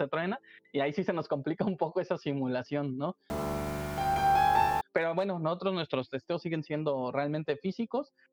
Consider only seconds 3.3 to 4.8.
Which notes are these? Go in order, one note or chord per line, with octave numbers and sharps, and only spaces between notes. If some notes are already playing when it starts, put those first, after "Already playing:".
Already playing: D2 D3 G3
G5
G5
G#5
A5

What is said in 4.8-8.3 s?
Pero bueno, nosotros nuestros testeos siguen siendo realmente físicos,